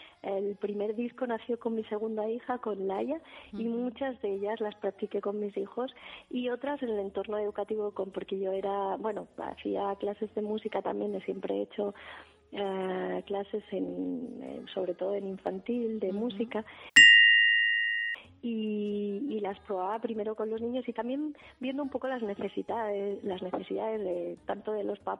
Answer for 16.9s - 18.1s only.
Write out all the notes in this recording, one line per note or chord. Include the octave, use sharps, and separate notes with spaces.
A#6 B6 F7